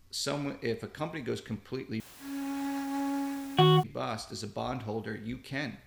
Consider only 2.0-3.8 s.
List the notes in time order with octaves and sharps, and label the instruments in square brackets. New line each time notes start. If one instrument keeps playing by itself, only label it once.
[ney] C#4
[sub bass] D#3 [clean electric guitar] F#4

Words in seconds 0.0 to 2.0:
someone if a company goes completely